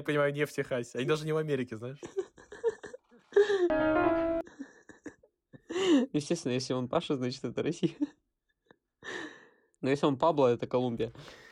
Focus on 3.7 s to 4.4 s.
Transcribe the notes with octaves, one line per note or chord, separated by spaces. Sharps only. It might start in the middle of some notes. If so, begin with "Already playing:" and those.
Already playing: C#4 D#4
D#4
F4
E4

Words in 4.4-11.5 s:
естественно, если он Паша, значит, это Россия. Но если он Пабло, это Колумбия.